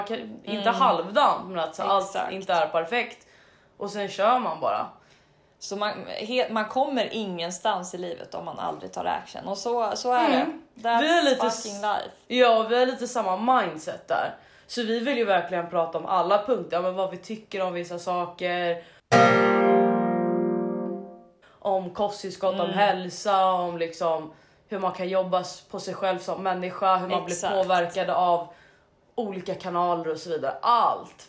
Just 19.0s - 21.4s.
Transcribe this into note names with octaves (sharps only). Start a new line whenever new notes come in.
F3 G3 A#3